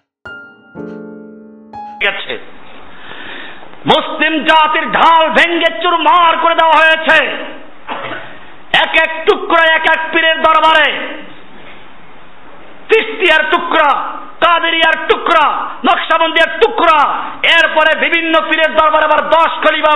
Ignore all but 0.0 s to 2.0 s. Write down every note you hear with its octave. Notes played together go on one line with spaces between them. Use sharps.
F6
F3 A3 D4 G#4
G#5